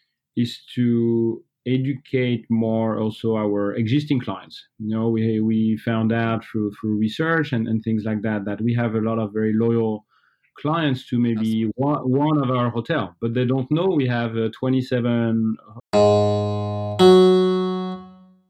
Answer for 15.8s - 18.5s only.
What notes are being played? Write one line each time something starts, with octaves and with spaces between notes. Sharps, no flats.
G#2
F#3